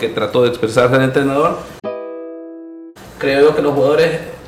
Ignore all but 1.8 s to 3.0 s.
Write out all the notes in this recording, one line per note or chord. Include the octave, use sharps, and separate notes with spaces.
E4 G4 B4 D#5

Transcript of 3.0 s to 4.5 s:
Creo que los jugadores,